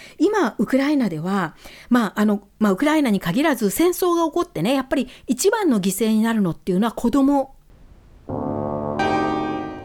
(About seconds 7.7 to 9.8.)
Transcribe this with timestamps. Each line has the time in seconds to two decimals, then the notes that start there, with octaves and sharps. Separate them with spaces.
8.29 G#1 D2
8.99 D#4 G4 G5